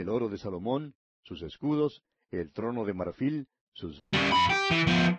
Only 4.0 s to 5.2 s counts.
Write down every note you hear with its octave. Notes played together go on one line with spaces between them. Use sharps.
G3 C#4
F2 B5
G4
E3
F3 B3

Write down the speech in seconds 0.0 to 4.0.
el oro de Salomón, sus escudos, el trono de marfil, sus